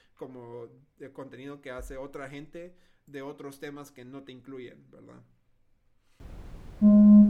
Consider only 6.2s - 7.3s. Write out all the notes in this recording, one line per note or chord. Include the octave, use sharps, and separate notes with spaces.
G#3